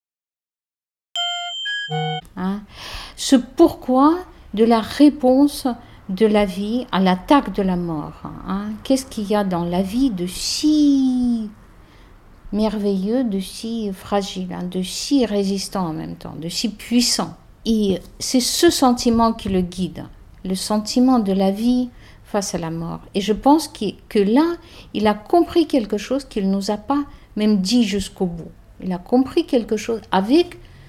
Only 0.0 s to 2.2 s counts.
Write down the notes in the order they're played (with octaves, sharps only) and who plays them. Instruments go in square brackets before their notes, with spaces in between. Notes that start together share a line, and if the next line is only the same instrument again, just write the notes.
[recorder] F5 [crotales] G7
[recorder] G#6
[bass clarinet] D#3 [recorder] F#5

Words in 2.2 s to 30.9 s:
Hein. Ce pourquoi de la réponse de la vie à l'attaque de la mort. Hein. Qu'est-ce qu'il y a dans la vie de si merveilleux, de si fragile, hein, de si résistant en même temps, de si puissant? Et c'est ce sentiment qui le guide, le sentiment de la vie face à la mort. Et je pense que là, il a compris quelque chose qu'il ne nous a pas même dit jusqu'au bout. Il a compris quelque chose avec,